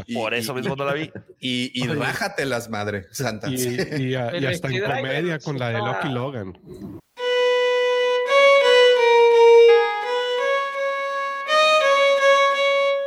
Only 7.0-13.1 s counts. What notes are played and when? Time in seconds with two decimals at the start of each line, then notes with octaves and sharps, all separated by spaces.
7.20 B4
8.27 C#5
8.63 B4
8.98 A#4
9.34 A#4
9.69 G#4
10.05 B4
10.41 C#5
10.76 C#5
11.47 D#5
11.83 C#5
12.19 C#5
12.54 C#5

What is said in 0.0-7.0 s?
Y- Por eso y- mismo no la vi. Y, y Oye. rájatelas, madre santa. Y, a- hasta en comedia con la de Lucky Logan.